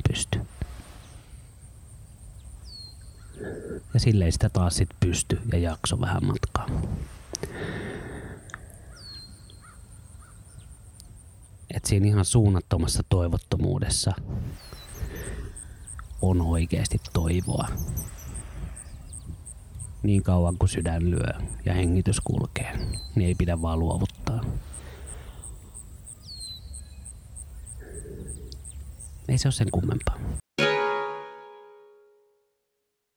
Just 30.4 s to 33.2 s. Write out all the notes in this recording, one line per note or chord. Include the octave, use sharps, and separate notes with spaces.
G#4 A#4 B4 C#5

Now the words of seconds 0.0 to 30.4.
pysty. Ja silleen sitä taas sit pysty ja jakso vähän matkaa. Et siinä ihan suunnattomassa toivottomuudessa on oikeasti toivoa. Niin kauan kuin sydän lyö ja hengitys kulkee, niin ei pidä vaan luovuttaa. Ei se ole sen kummempaa.